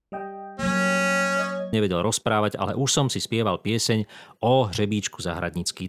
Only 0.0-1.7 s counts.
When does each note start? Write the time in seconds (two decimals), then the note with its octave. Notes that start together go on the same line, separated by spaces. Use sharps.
0.12 G3 D#5 G5
0.59 F#3 A#3 C#4
1.37 C#5 D#5 G#6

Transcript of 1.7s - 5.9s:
nevedel rozprávať, ale už som si spieval pieseň o hřebíčku zahradnický.